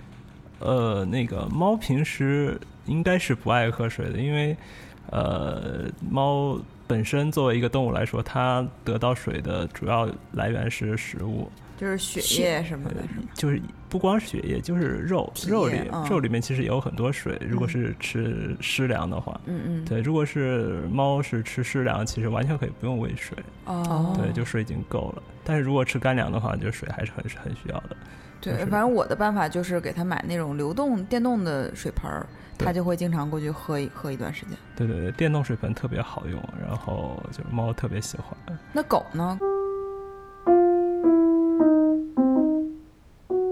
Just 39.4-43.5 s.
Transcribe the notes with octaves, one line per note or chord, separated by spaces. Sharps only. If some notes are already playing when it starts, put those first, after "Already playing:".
Already playing: G4
F4
E4
D#4
C4
D#4
F#4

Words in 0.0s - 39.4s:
呃，那个猫平时应该是不爱喝水的，因为呃，猫本身作为一个动物来说，它得到水的主要来源是食物，就是血液什么的，是吗？就是不光是血液，就是肉肉里、嗯肉里面其实也有很多水。如果是吃湿粮的话，嗯嗯，对，如果是猫是吃湿粮，其实完全可以不用喂水，哦，对，就水已经够了。但是如果吃干粮的话，就水还是很很需要的。对，就是反正我的办法就是给它买那种流动电动的水盆儿，对它就会经常过去喝一喝一段时间。对对对，电动水盆特别好用，然后就是猫特别喜欢。那狗呢？